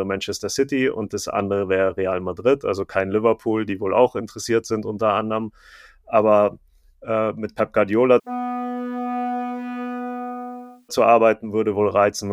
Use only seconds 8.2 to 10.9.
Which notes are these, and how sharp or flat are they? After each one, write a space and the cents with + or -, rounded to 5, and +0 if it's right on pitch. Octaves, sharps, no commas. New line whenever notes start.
B3 -5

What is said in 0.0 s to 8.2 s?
Manchester City und das andere wäre Real Madrid, also kein Liverpool, die wohl auch interessiert sind unter anderem. Aber äh, mit Pep Guardiola